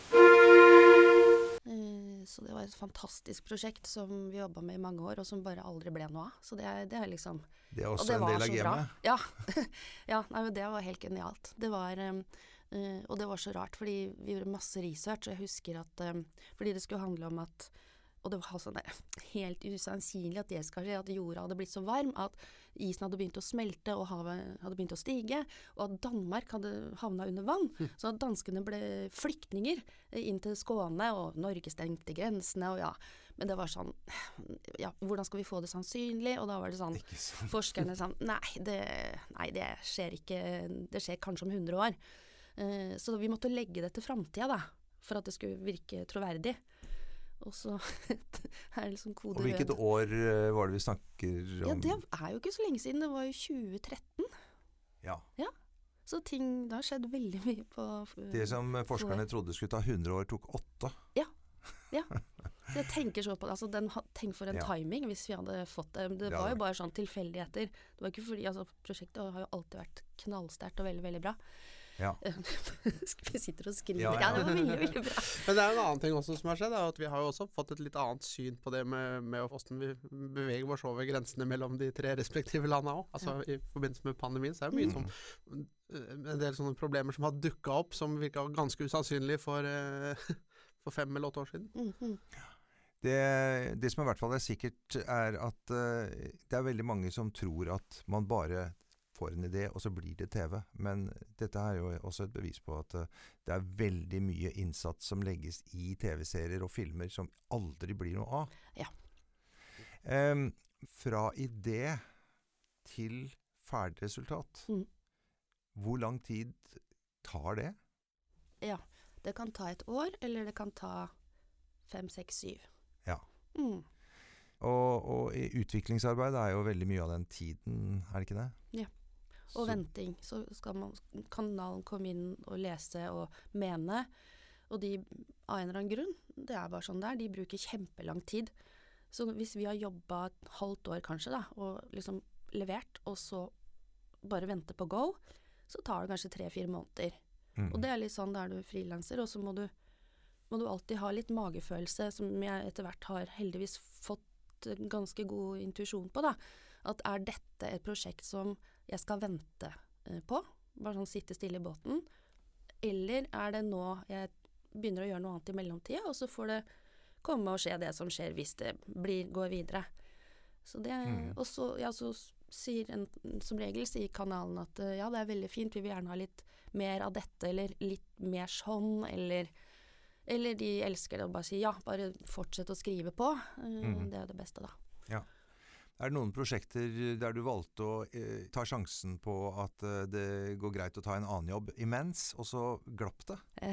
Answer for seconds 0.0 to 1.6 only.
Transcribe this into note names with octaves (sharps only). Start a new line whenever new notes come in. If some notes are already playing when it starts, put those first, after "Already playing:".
F4 A#4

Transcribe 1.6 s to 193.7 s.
Eh, så det var et fantastisk prosjekt som vi jobba med i mange år, og som bare aldri ble noe av. Så det, det er liksom Det er Og også det en del av gamet. Ja. ja nei, det var helt genialt. Det var um, eh, Og det var så rart, fordi vi gjorde masse research, og jeg husker at um, Fordi det skulle handle om at og det var sånn helt usannsynlig at det skal skje, at jorda hadde blitt så varm at isen hadde begynt å smelte og havet hadde begynt å stige, og at Danmark hadde havna under vann. Så at danskene ble flyktninger inn til Skåne, og Norge stengte grensene, og ja. Men det var sånn Ja, hvordan skal vi få det sannsynlig? Og da var det sånn? Forskerne sa nei det, nei, det skjer ikke Det skjer kanskje om 100 år. Eh, så vi måtte legge det til framtida, da. For at det skulle virke troverdig. Og så er det liksom kode Og hvilket år eh, var det vi snakker om? Ja, det er jo ikke så lenge siden. Det var jo 2013. Ja. Så ting Det har skjedd veldig mye på Det som forskerne trodde skulle ta 100 år, tok åtte. Så jeg tenker så på det. Altså, den, tenk for en Ja. timing hvis vi hadde fått det. Det var jo bare sånn tilfeldigheter. Det var ikke fordi altså, Prosjektet har jo alltid vært knallsterkt og veldig, veldig bra. Ja. vi sitter og skriver. Ja, Ja, ja. det var veldig, veldig bra. Men det er en annen ting også som har skjedd, er at vi har jo også fått et litt annet syn på det med, med hvordan vi beveger oss over grensene mellom de tre respektive landa òg. Altså i forbindelse med pandemien så er det mye Mm. sånn en del sånne problemer som har dukka opp som virka ganske usannsynlige for, eh, for fem eller åtte år siden. Mhm. Det, det som i hvert fall er sikkert, er at uh, det er veldig mange som tror at man bare får en idé, og så blir det TV. Men dette er jo også et bevis på at uh, det er veldig mye innsats som legges i TV-serier og filmer som aldri blir noe av. Ja. Um, fra idé til ferdig resultat. Mm. Hvor lang tid tar det? Ja. Det kan ta et år, eller det kan ta fem, seks, syv. Ja. Mm. Og, og i utviklingsarbeid er jo veldig mye av den tiden, er det ikke det? Ja. Og Så- venting. Så skal man, kanalen komme inn og lese og mene. Og de, av en eller annen grunn, det er bare sånn det er, de bruker kjempelang tid. Så hvis vi har jobba et halvt år kanskje, da, og liksom levert, og så bare venter på go, så tar det kanskje tre-fire måneder. Mm. Og det er litt sånn, da er du frilanser, og så må du, må du alltid ha litt magefølelse, som jeg etter hvert har heldigvis fått ganske god intuisjon på, da. At er dette et prosjekt som jeg skal vente eh, på? Bare sånn sitte stille i båten? Eller er det nå jeg begynner å gjøre noe annet i mellomtida, og så får det komme og skje det som skjer hvis det blir, går videre. Så det, Mm. Og så, ja, så sier en, som regel sier kanalen at eh, ja, det er veldig fint, vi vil gjerne ha litt mer av dette, eller litt mer sånn, eller eller de elsker det og bare sier ja, bare fortsett å skrive på. Mhm. Det er det beste, da. Ja. Er det noen prosjekter der du valgte å eh, ta sjansen på at eh, det går greit å ta en annen jobb imens, og så glapp det?